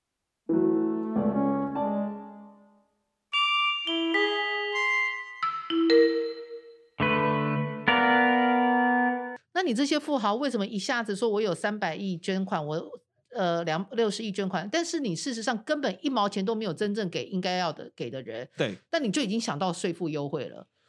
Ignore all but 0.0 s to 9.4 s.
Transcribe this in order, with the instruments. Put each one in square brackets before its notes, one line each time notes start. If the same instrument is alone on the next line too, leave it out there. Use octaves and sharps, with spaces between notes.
[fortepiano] E3 F#3 [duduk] A3
[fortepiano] C#2 D5
[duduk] C#4
[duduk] G#3 [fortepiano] D5 A5
[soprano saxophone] D6 [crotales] F7
[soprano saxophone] E4 [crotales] G7
[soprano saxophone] G#4 [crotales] B6
[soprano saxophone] C6
[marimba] E6
E4
A#4
[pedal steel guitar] D3 A3 B4
B3 A#4 D5 F5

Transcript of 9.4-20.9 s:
那你这些富豪为什么一下子说我有三百亿捐款，我？呃，两六十亿捐款，但是你事实上根本一毛钱都没有真正给应该要的给的人。对，但你就已经想到税负优惠了。